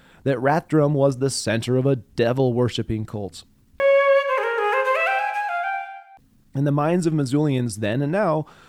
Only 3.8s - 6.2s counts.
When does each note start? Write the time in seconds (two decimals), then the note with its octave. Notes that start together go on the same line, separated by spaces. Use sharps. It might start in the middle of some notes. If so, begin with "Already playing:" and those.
Already playing: C#5
4.28 C5
4.38 G#4
4.43 A#4
4.58 G#4
4.73 C5
4.85 C5
4.96 E5
5.07 G5
5.19 G#5
5.34 G#5
5.49 F5
5.64 G5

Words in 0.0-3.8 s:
that Rathdrum was the center of a devil worshipping cult.